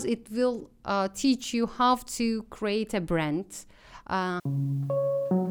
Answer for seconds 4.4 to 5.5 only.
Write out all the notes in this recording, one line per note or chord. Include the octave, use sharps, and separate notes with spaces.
C#3
C#5
F#3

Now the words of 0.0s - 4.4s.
it will uh, teach you how to create a brand, uh,